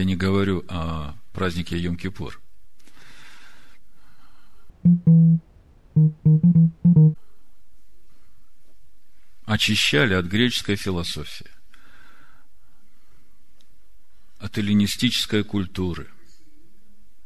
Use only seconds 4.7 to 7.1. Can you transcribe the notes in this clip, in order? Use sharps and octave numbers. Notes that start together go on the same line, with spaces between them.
F3
E3
D#3
D#3
F3
E3
F3
D#3